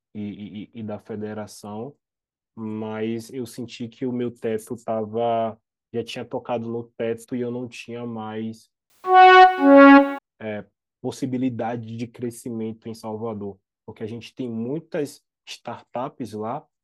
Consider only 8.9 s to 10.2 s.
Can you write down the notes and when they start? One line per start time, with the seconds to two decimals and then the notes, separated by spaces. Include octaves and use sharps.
9.06 F#4
9.60 C#4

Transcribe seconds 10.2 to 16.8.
é, possibilidade de crescimento em Salvador, porque a gente tem muitas startups lá,